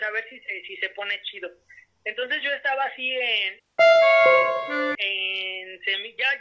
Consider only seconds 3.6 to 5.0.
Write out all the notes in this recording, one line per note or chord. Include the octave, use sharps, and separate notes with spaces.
E5 F5
C#5
C5
D4